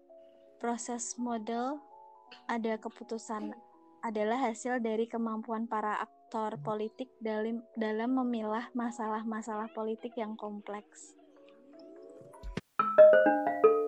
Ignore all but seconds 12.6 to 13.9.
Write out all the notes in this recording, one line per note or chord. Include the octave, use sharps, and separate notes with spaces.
E6
D#5
C5
D4
F5
A4